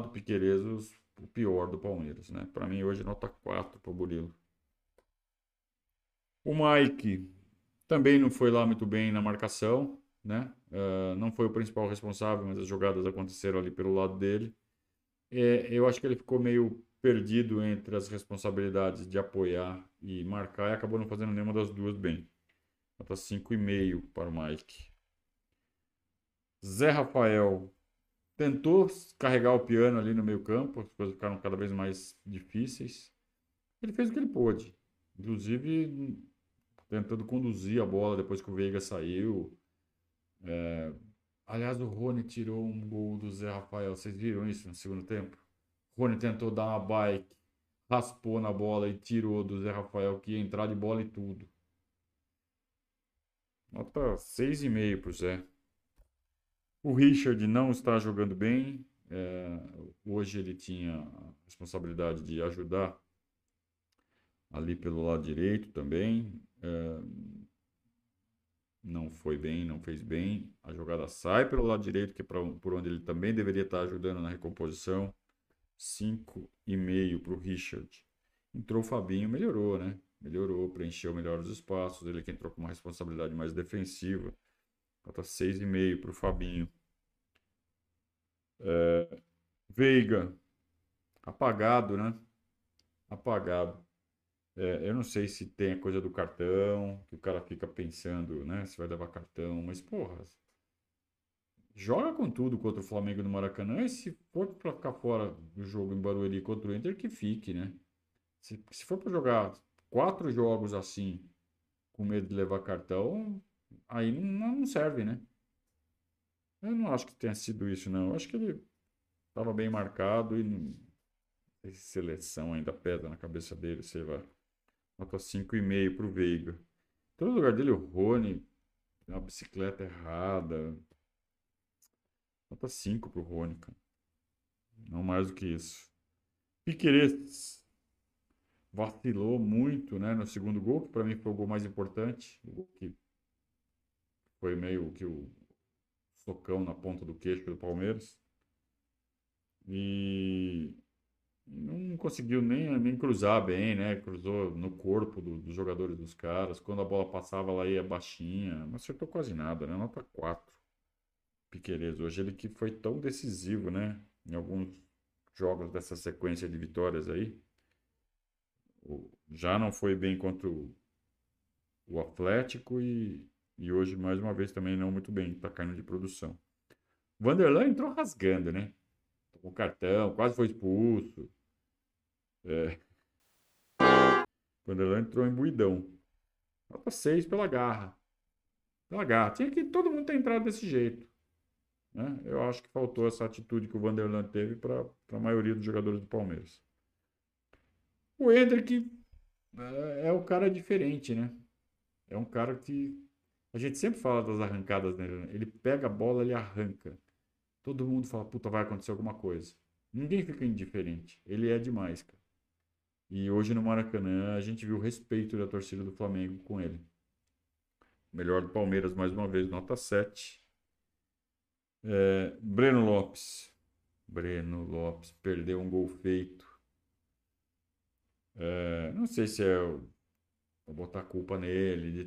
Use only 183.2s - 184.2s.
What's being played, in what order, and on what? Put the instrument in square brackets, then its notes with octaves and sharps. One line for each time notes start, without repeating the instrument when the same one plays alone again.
[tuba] C2 [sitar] B3 F4 G#4 [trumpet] G4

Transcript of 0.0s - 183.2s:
do Piqueires, o pior do Palmeiras. Né? Para mim, hoje, nota 4 pro Murilo. O Mike também não foi lá muito bem na marcação. Né? Uh, não foi o principal responsável, mas as jogadas aconteceram ali pelo lado dele. É, eu acho que ele ficou meio perdido entre as responsabilidades de apoiar e marcar e acabou não fazendo nenhuma das duas bem. Nota 5,5 para o Mike. Zé Rafael tentou carregar o piano ali no meio campo, as coisas ficaram cada vez mais difíceis. Ele fez o que ele pôde, inclusive tentando conduzir a bola depois que o Veiga saiu. É... Aliás, o Rony tirou um gol do Zé Rafael. Vocês viram isso no segundo tempo? Rony tentou dar uma bike, raspou na bola e tirou do Zé Rafael que ia entrar de bola e tudo. Nota 6,5 pro Zé. O Richard não está jogando bem. É, hoje ele tinha a responsabilidade de ajudar ali pelo lado direito também. É, não foi bem, não fez bem. A jogada sai pelo lado direito, que é pra, por onde ele também deveria estar ajudando na recomposição. 5,5 para o Richard. Entrou o Fabinho, melhorou, né? Melhorou, preencheu melhor os espaços. Ele que entrou com uma responsabilidade mais defensiva. Nota 6,5 para o Fabinho. É, Veiga, apagado, né? Apagado. É, eu não sei se tem a coisa do cartão, que o cara fica pensando, né? Se vai levar cartão, mas porra, joga com tudo contra o Flamengo no Maracanã e se for para ficar fora do jogo em Barueri contra o Inter, que fique, né? Se, se for para jogar quatro jogos assim, com medo de levar cartão, aí não, não serve, né? Eu não acho que tenha sido isso, não. Eu acho que ele estava bem marcado e não seleção ainda pesa na cabeça dele, sei lá. Nota 5,5 para o Veiga. Todo lugar dele, o Rony, uma bicicleta errada, Nota 5 pro Rony, cara. Não mais do que isso. Piqueires vacilou muito, né, no segundo gol, que para mim foi o gol mais importante, o gol que foi meio que o socão na ponta do queixo do Palmeiras. E não conseguiu nem, nem cruzar bem, né? Cruzou no corpo do, dos jogadores dos caras. Quando a bola passava, ela ia baixinha. Não acertou quase nada, né? Nota 4. Piqueires hoje, ele que foi tão decisivo, né? Em alguns jogos dessa sequência de vitórias aí. Já não foi bem contra o, o Atlético e, e hoje, mais uma vez, também não muito bem. Tá caindo de produção. Vanderlan entrou rasgando, né? Com cartão, quase foi expulso. É.